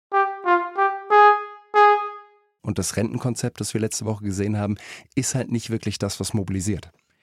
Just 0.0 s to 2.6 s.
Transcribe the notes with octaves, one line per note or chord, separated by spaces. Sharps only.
G4
F4
G4
G#4
G#4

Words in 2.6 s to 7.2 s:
Und das Rentenkonzept, das wir letzte Woche gesehen haben, ist halt nicht wirklich wirklich das, was mobilisiert.